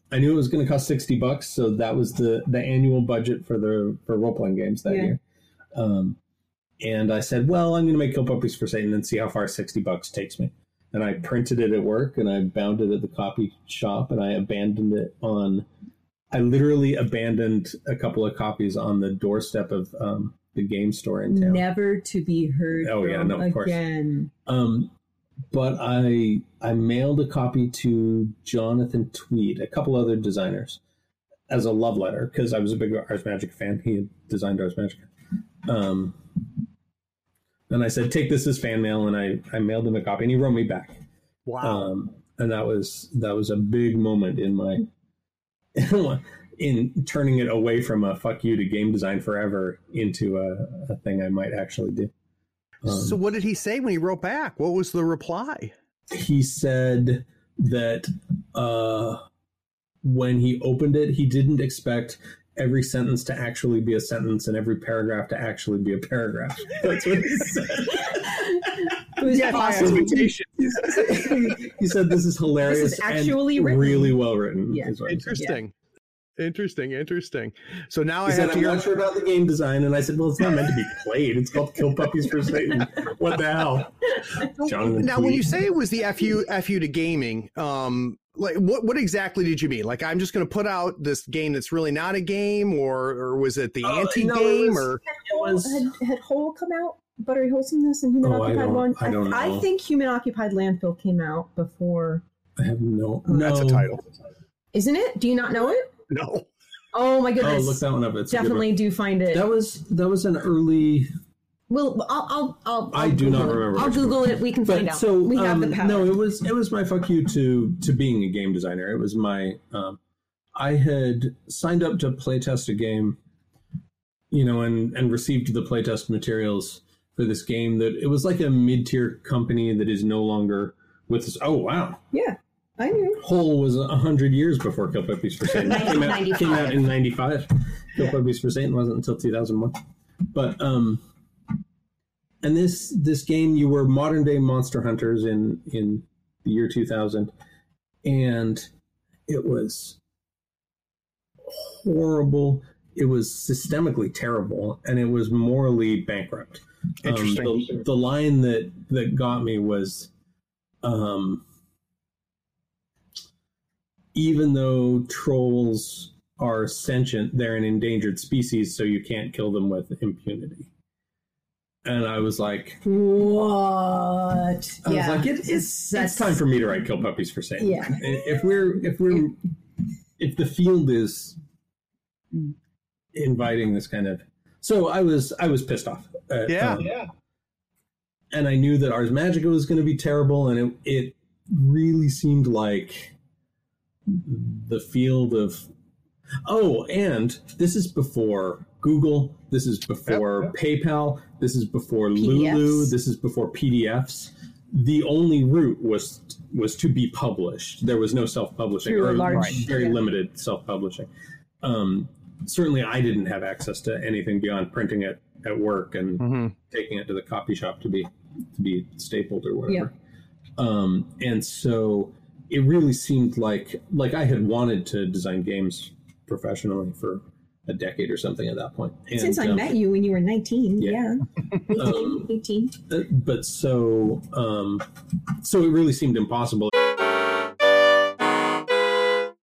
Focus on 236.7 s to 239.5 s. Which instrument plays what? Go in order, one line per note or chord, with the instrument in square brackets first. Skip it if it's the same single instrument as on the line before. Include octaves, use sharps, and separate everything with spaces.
[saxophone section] G#3 C#4 B4
G2 A3 C#4 G4 A#4
G2 B3 D5
D#3 F#3 G#3 B3
G#3 F4 B4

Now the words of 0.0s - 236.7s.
I knew it was going to cost sixty bucks, so that was the the annual budget for the for role playing games that Yeah. year. Um, and I said, well, I'm going to make Kill Puppies for Satan and see how far sixty bucks takes me. And I printed it at work, and I bound it at the copy shop, and I abandoned it on. I literally abandoned a couple of copies on the doorstep of um, the game store in town. Never to be heard Oh, yeah, no, of course. again. Um, but I I mailed a copy to Jonathan Tweet, a couple other designers, as a love letter because I was a big Ars Magic fan. He had designed Ars Magic. Um, and I said, "Take this as fan mail," and I I mailed him a copy, and he wrote me back. Wow. Um, and that was that was a big moment in my in turning it away from a fuck you to game design forever into a, a thing I might actually do. Um, so what did he say when he wrote back? What was the reply? he said that uh, when he opened it, he didn't expect every sentence to actually be a sentence and every paragraph to actually be a paragraph. That's what he said. It was Yeah, my awesome. expectation. he said this is hilarious This is actually and written." really well written. Yeah. is what he said. Interesting. Interesting, interesting. So now He I said, have to I'm hear. not sure about the game design, and I said, "Well, it's not meant to be played. It's called Kill Puppies for Satan. What the hell?" Jonathan now, when you say it was the fu fu to gaming, um, like what what exactly did you mean? Like I'm just going to put out this game that's really not a game, or or was it the Oh, anti no, it game, was- or it was had, had Whole come out? Buttery Wholesomeness and Human Oh, I Occupied don't- One. I don't I know. think Human Occupied Landfill came out before. I have no. No. that's a title? Isn't it? Do you not know it? No. Oh my goodness! Oh, look that one up. It's a good one. Definitely do find it. That was that was an early. well, I'll, I'll, I'll, I I'll do not Google it. remember I'll Google it. We can find But out. so we have um, the power. no, it was it was my fuck you to to being a game designer. It was my um, I had signed up to playtest a game, you know, and and received the playtest materials for this game that it was like a mid tier company that is no longer with us. Oh wow, yeah, I knew. Whole was a hundred years before Kill Puppies for Satan. It came, out, came out in ninety five. Kill Puppies for Satan wasn't until two thousand one. But um, and this this game you were modern day monster hunters in in the year two thousand, and it was horrible. it was systemically terrible and it was morally bankrupt. Um, Interesting. the, the line that that got me was, um, even though trolls are sentient, they're an endangered species, so you can't kill them with impunity. And I was like, What? I was like, it, it's, it's That's- time for me to write "Kill Puppies for Sale." Yeah. If we're if we're if the field is inviting this kind of, so I was I was pissed off. at, Yeah. um, and I knew that Ars Magica was going to be terrible, and it it really seemed like the field of oh, and this is before Google. This is before PayPal. This is before Lulu. This is before PDFs. The only route was was to be published. There was no self publishing Through or large- very yeah. limited self publishing. Um, certainly, I didn't have access to anything beyond printing it at work and Mhm. taking it to the copy shop to be to be stapled or whatever. Um, and so it really seemed like like I had wanted to design games professionally for a decade or something at that point. And, Since I um, met you when you were 19, yeah. yeah. Um, 18. uh, but so um, so it really seemed impossible.